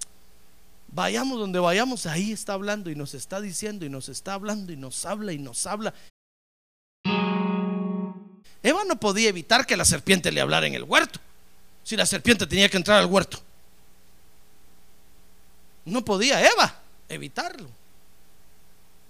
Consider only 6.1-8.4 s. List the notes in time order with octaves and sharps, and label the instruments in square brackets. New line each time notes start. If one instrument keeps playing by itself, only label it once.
[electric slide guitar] F#3 G#3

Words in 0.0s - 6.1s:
Vayamos donde vayamos, ahí está hablando y nos está diciendo y nos está hablando y nos habla y nos habla.